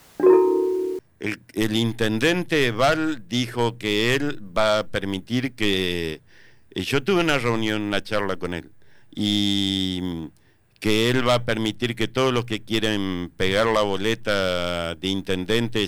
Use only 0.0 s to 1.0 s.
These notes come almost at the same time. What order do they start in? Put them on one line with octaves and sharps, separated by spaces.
D4 F#4 A#4 E4 A4